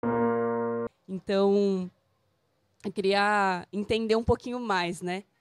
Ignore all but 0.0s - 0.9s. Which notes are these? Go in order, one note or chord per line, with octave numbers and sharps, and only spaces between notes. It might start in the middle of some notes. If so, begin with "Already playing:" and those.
A#2 A#3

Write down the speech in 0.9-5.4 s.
Então, eu queria entender um pouquinho mais, né?